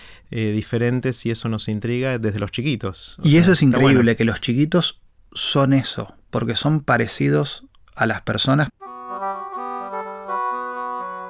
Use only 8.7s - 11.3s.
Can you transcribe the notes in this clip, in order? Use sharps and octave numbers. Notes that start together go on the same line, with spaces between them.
G4
B3 F#4
G3
G4
F#4
F#4
B3 G4
G3
A4
G3
F#4 B4
B3
F#4
F#3